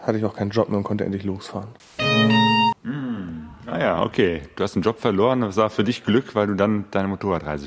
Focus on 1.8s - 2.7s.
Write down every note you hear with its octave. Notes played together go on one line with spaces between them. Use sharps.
A#2 C#3 A3 D#5
A#5